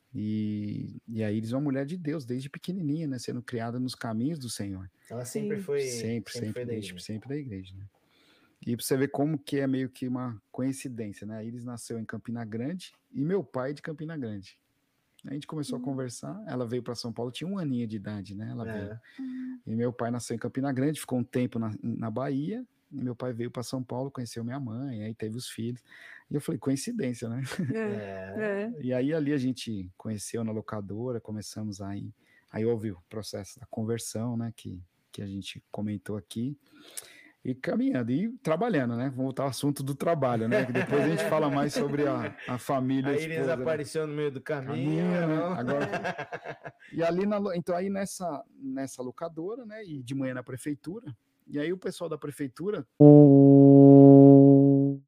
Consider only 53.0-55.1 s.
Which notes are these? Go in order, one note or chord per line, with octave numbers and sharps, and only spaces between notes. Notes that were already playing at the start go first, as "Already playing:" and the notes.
Already playing: D3
C#3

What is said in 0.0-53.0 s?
e, e aí eles uma mulher de Deus, desde pequenininha, né, sendo criada nos caminhos do Senhor, Ela sempre foi. sempre, sempre, foi da desde, igreja. sempre da igreja, né? E pra você ver como que é meio que uma coincidência, né? A Iris nasceu em Campina Grande e meu pai é de Campina Grande. A gente começou a conversar, ela veio para São Paulo, tinha um aninho de idade, né? Ela veio. É. E meu pai nasceu em Campina Grande, ficou um tempo na, na Bahia, e meu pai veio para São Paulo, conheceu minha mãe, aí teve os filhos. E eu falei, coincidência, né? É, É. é. E aí ali a gente conheceu na locadora, começamos aí, aí houve o processo da conversão, né, que, que a gente comentou aqui, e caminhando, e trabalhando, né, vamos voltar ao assunto do trabalho, né, que depois a gente fala mais sobre a, a família. A a Iris esposa, né? no meio do caminho. Né? Agora, e ali na, então aí nessa, nessa locadora, né, e de manhã na prefeitura, e aí o pessoal da prefeitura,